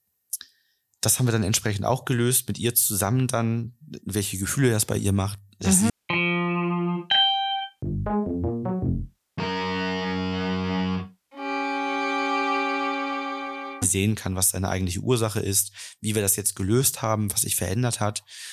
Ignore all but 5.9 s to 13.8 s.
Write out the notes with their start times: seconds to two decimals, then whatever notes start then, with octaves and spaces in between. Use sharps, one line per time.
6.10 F3
7.11 G5
7.82 G1
8.06 G#3
8.26 F2
8.44 A#2
8.65 F#3
8.82 F1
9.38 F#2 A#4
11.35 C#4 G4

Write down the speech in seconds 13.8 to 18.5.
sie sehen kann, was seine eigentliche Ursache ist, wie wir das jetzt gelöst haben, was sich verändert hat.